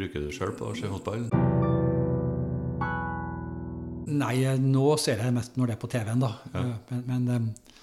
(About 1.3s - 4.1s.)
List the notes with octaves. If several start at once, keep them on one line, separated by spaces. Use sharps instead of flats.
B1 E2 C3 D5
D6 A6
G#5 A5 B5 C#6 E6 F#6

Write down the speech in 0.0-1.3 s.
bruker du sjøl på å se fotball?